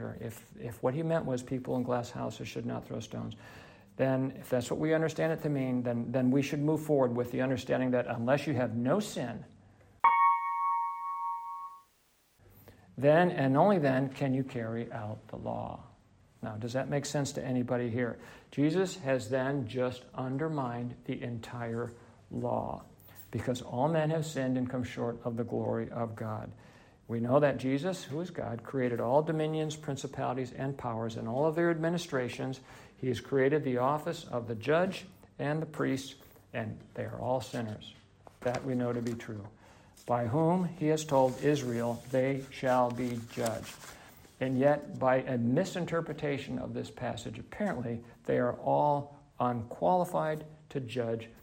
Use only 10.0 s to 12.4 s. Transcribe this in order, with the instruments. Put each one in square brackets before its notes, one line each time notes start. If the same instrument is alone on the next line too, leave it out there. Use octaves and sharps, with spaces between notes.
[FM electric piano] A#5 C#6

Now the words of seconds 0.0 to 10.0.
her. If, if what he meant was people in glass houses should not throw stones, then if that's what we understand it to mean, then, then we should move forward with the understanding that unless you have no sin,